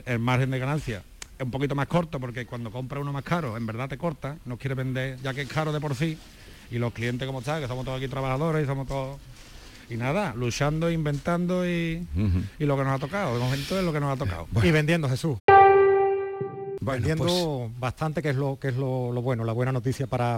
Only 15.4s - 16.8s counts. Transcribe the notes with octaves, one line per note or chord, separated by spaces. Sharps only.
G4